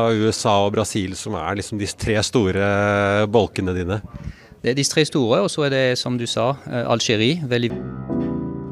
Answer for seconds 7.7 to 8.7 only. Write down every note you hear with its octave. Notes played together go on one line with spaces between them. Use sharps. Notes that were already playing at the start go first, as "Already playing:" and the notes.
Already playing: C2 B2 F#3
E2 C#3 E3 G3 B3